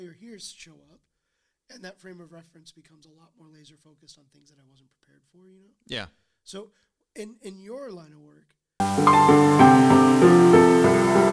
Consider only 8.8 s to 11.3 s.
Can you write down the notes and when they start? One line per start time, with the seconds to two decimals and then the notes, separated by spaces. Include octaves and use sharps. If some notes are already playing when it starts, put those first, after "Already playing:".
Already playing: G2 G5
8.98 D3
9.07 C6
9.13 A5
9.28 D3
9.59 C3 G5
9.90 C3
10.22 F3
10.53 C3 A4
10.84 C2
11.15 G3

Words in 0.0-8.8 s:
you're here show up, and that frame of reference becomes a lot more laser focused on things that I wasn't prepared for. You know. Yeah. So in in your line of work,